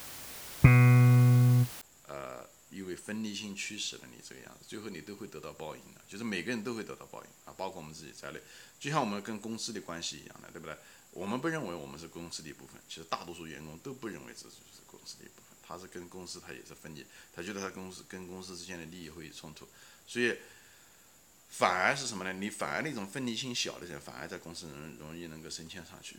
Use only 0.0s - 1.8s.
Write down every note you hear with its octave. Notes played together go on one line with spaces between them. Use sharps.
B2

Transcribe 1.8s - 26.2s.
呃，因为分离性驱使了你这个样子，最后你都会得到报应的，就是每个人都会得到报应啊，包括我们自己在内。就像我们跟公司的关系一样的，对不对？我们不认为我们是公司的一部分，其实大多数员工都不认为自己是公司的一部分，他是跟公司他也是分离，他觉得他公司跟公司之间的利益会冲突，所以反而是什么呢？你反而那种分离心小的人，反而在公司容容易能够升迁上去。